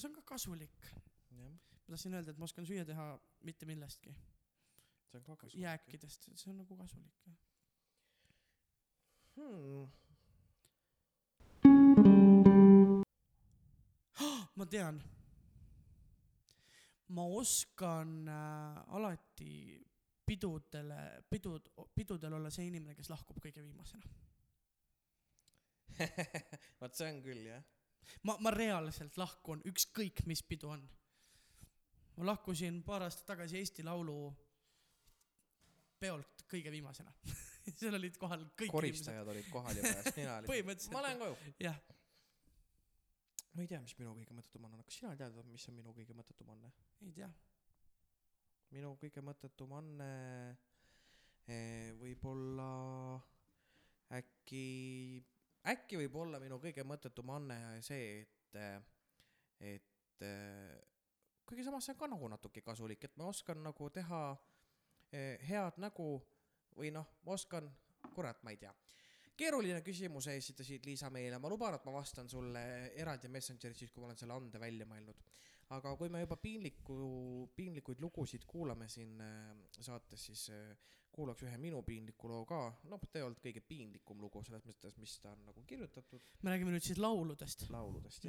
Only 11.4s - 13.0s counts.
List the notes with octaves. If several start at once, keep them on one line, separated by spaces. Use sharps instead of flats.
C#4
G#3
G3
G3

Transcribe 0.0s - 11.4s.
see on ka kasulik. ma tahtsin öelda, et ma oskan süüa teha mitte millestki, see on ka kasulik. jääkidest, see on nagu kasulik jah. Hmm.